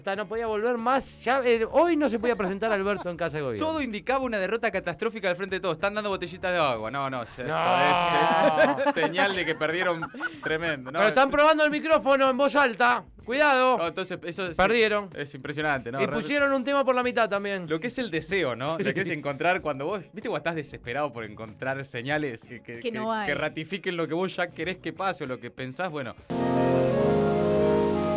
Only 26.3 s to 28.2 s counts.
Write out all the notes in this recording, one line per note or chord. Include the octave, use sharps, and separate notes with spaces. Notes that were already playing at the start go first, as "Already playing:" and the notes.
Already playing: F2 C3 F3 A#3
D#5
D#5
C5
F2 D#3 G#3 C#5
F5
F5
C5
A#4
G#4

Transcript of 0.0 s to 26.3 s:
está, no podía volver más. Ya, eh, hoy no se podía presentar Alberto en casa de gobierno. Todo indicaba una derrota catastrófica del Frente de Todos. Están dando botellitas de agua. No, no, esto es señal de que perdieron tremendo. Pero están probando el micrófono en voz alta. Cuidado. entonces eso Perdieron. Es impresionante, ¿no? Y pusieron un tema por la mitad también. Lo que es el deseo, ¿no? Lo que es encontrar cuando vos ¿Viste cuando estás desesperado por encontrar señales que, ratifiquen lo que vos ya querés que pase o lo que pensás? Bueno,